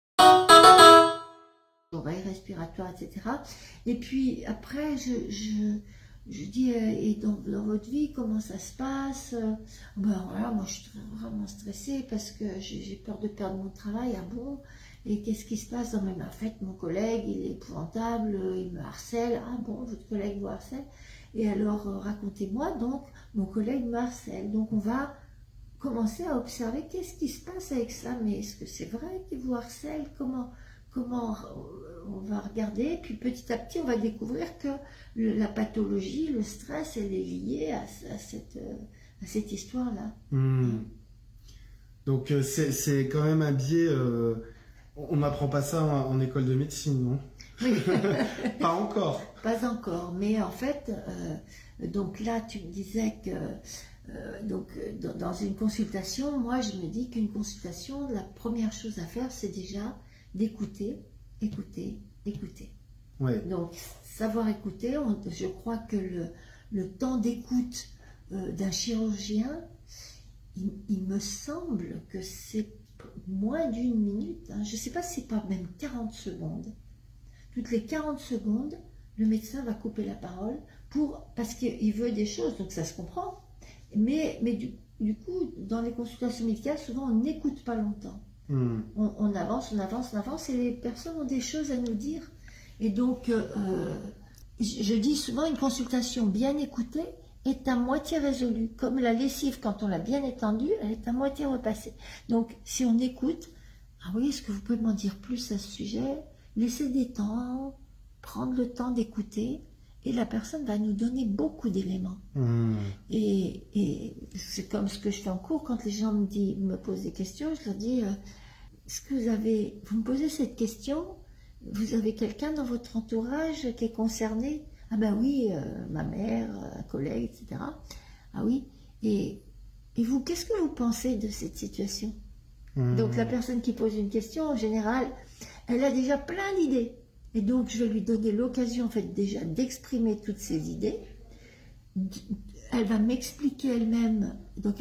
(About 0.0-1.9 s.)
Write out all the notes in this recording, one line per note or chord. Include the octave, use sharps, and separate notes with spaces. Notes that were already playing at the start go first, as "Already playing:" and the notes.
D#4 F#4
E4 G#4
F#4 A4
E4 G#4